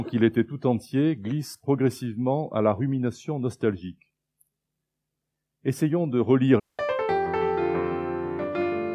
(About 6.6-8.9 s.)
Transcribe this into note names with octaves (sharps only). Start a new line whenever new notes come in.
D5
C5
A4
F2 G4
F2 G4
A4
F3 G4
D3 F4
F2 C4
F2
F3
D3
G2 D4
G2 F4
D4
A3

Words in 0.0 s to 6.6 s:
qu'il était tout entier, glisse progressivement à la rumination nostalgique. Essayons de relire